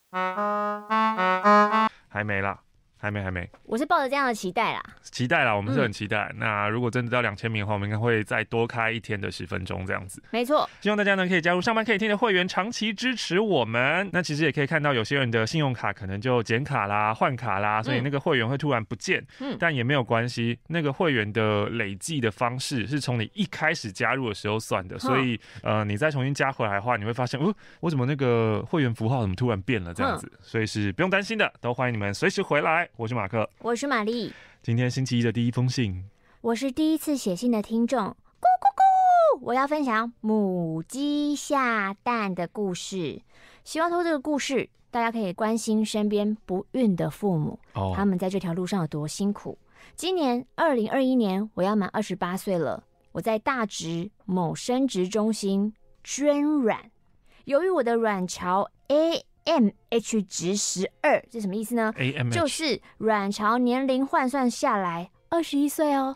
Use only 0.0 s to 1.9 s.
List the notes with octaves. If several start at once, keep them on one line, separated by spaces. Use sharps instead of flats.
F#3
G#3
A3
F#3
G#3
A3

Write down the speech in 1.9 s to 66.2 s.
还没啦。还没，还没。我是抱着这样的期待啦，期待啦，我们是很期待。嗯、那如果真的到两千名的话，我们应该会再多开一天的十分钟这样子。没错，希望大家呢可以加入上班可以听的会员，长期支持我们。那其实也可以看到，有些人的信用卡可能就减卡啦、换卡啦，所以那个会员会突然不见。嗯，但也没有关系，那个会员的累计的方式是从你一开始加入的时候算的，所以呃，你再重新加回来的话，你会发现，哦，我怎么那个会员符号怎么突然变了这样子？所以是不用担心的，都欢迎你们随时回来。我是马克。我是玛丽，今天星期一的第一封信，我是第一次写信的听众，咕咕咕，我要分享母鸡下蛋的故事。希望透过这个故事，大家可以关心身边不孕的父母，哦，他们在这条路上有多辛苦。今年二零二一年，我要满二十八岁了，我在大直某生殖中心捐卵，由于我的卵巢 A。M H 值十二，这什么意思呢？AMH 就是卵巢年龄换算下来二十一岁哦。